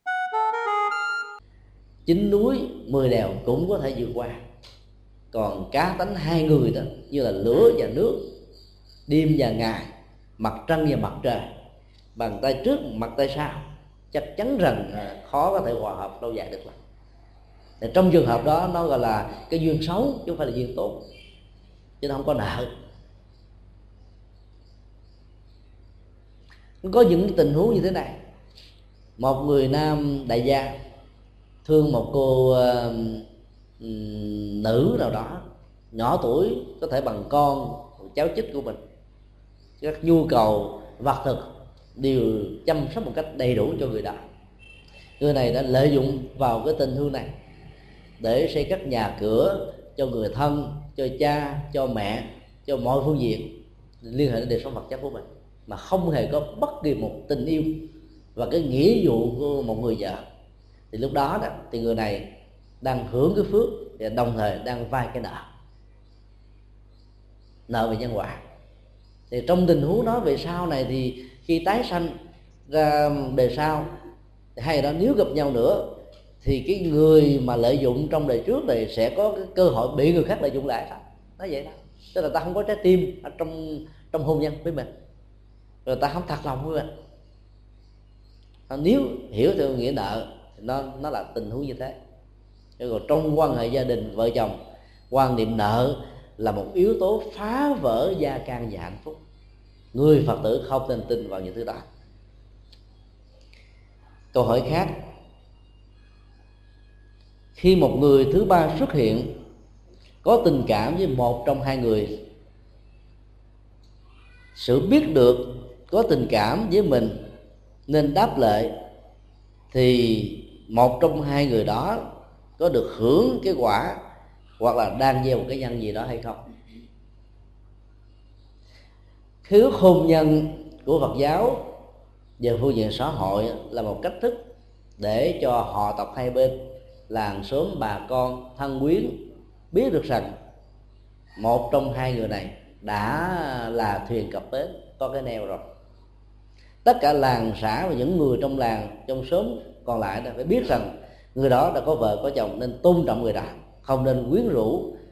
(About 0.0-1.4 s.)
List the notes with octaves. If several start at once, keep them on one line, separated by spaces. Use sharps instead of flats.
F#5
A4
A#4
G#4
F6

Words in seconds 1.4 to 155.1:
chín núi, mười đèo cũng có thể vượt qua. Còn cá tánh hai người đó, như là lửa và nước, đêm và ngày, mặt trăng và mặt trời, bàn tay trước, mặt tay sau, chắc chắn rằng ờ, khó có thể hòa hợp lâu dài được lắm thì trong trường hợp đó nó gọi là cái duyên xấu chứ không phải là duyên tốt. Chứ nó không có nợ. Có những tình huống như thế này. Một người nam đại gia thương một cô uh, nữ nào đó nhỏ tuổi có thể bằng con cháu chích của mình. Các nhu cầu vật thực đều chăm sóc một cách đầy đủ cho người đó. Người này đã lợi dụng vào cái tình thương này để xây các nhà cửa cho người thân, cho cha, cho mẹ, cho mọi phương diện. Liên hệ đến đời sống vật chất của mình, mà không hề có bất kỳ một tình yêu và cái nghĩa vụ của một người vợ. Thì lúc đó đó, thì người này đang hưởng cái phước và đồng thời đang vay cái nợ. Nợ về nhân quả. Thì trong tình huống đó về sau này thì khi tái sanh ra đời sau, thì hai đó nếu gặp nhau nữa thì cái người mà lợi dụng trong đời trước này sẽ có cái cơ hội bị người khác lợi dụng lại. Đó nó vậy đó. Tức là ta không có trái tim ở trong trong hôn nhân với mình. Rồi ta không thật lòng với mình. Nếu hiểu theo nghĩa nợ, thì nó nó là tình huống như thế còn trong quan hệ gia đình, vợ chồng, quan niệm nợ là một yếu tố phá vỡ gia can và hạnh phúc. Người phật tử không nên tin vào những thứ đó. Câu hỏi khác khi một người thứ ba xuất hiện, có tình cảm với một trong hai người. Sự biết được có tình cảm với mình nên đáp lệ thì một trong hai người đó có được hưởng cái quả hoặc là đang gieo một cái nhân gì đó hay không. Khứ hôn nhân của Phật giáo về phương diện xã hội là một cách thức để cho họ tộc hai bên làng xóm bà con thân quyến biết được rằng một trong hai người này đã là thuyền cập bến có cái neo rồi. Tất cả làng xã và những người trong làng trong xóm còn lại là phải biết rằng người đó đã có vợ có chồng nên tôn trọng người đó không nên quyến rũ